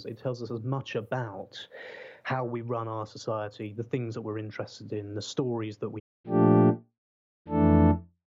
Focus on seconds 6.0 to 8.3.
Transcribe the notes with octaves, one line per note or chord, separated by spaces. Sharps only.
A#2 F3 A3 D4 G4
F2 E3 A3 D4 A4